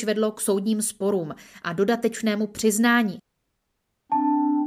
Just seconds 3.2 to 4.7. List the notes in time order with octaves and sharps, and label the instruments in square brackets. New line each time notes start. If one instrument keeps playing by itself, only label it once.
[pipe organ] C4 D4 [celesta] A5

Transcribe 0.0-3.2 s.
vedlo k soudním sporům a dodatečnému přiznání